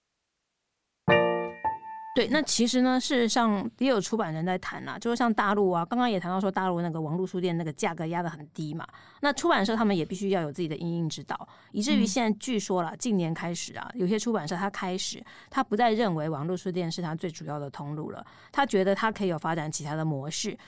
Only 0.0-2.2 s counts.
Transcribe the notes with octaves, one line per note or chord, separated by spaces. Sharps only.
F3 A#3 D5 A#6 D7 F7
A5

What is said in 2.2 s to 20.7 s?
对，那其实呢，事实上也有出版人在谈啊，就是像大陆啊，刚刚也谈到说，大陆那个网络书店那个价格压得很低嘛。那出版社他们也必须要有自己的因应指导，以至于现在据说了，近年开始啊，有些出版社他开始他不再认为网络书店是他最主要的通路了，他觉得他可以有发展其他的模式。